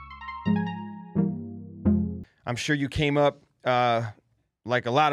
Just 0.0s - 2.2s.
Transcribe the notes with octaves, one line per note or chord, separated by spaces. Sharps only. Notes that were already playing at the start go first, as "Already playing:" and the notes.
Already playing: C#2 C#6 E6
C6
A#5
C6
G#2 F3 G#3 A#5
G#5
A#5
G2 E3 G3 A#3
F2 C3 F3 G#3